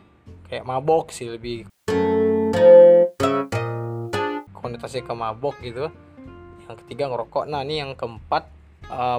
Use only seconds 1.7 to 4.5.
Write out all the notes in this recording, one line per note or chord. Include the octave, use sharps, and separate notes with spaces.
F#2 A3
F3 D#4
C#3 E5
A#2 D#5
D4 G#4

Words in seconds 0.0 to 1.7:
Kayak mabok sih lebih